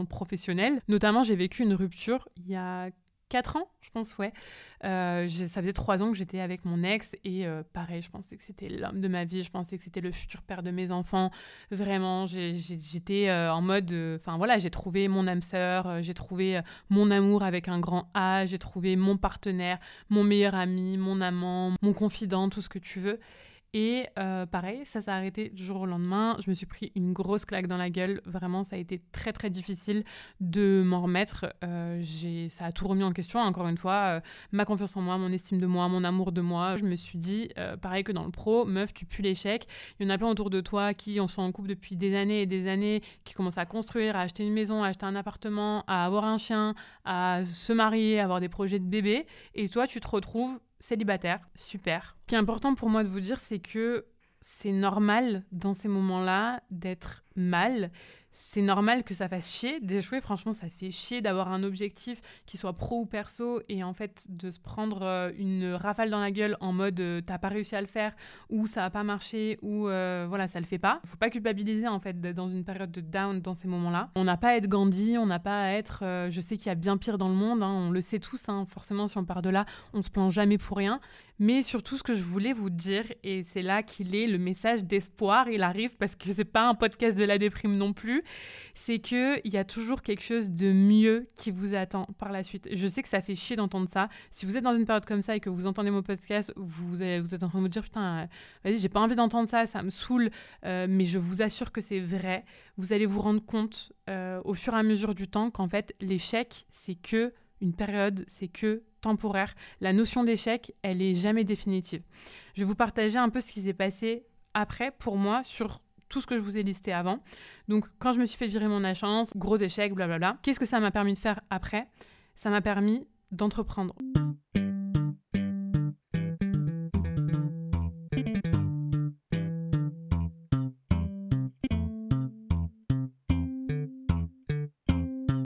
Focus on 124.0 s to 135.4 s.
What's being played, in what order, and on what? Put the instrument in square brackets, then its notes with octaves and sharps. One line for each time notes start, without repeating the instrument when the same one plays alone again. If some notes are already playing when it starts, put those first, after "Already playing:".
Already playing: [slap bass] C4
D3
G2 G3
D3
G2 G3
D3
G2 E3
G3
D3
E3
E2 G3
E3
D3
D3 E3
E2
D3 C4
A3
G3
E3
G2 D3
D3
G2 E3
D3
E2
C3
E2 G3
C3
C4
E2 A3
C3
E2
C3
E2 C4
D3
E2
D3
E2 C4
C3